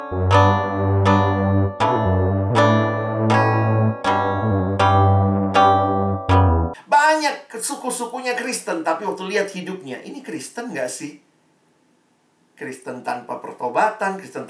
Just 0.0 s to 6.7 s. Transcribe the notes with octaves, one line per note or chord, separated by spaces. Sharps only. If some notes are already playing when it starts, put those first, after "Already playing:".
Already playing: D3 C#4
F#2
G2 F#3 B3 D4
F#3 B3 D4
A2 C#3 E3 A3 D4
B2
A2
F#2
G2
B2
A2 C#3 E3 A3 D4
B2 G3 C#4
G2 B2 G3 C#4
A2
G2
F#2
G2
G2 E3 G3 C#4 G4
E3 G3 C#4 G4
F#2 C#3 G3 B3
E2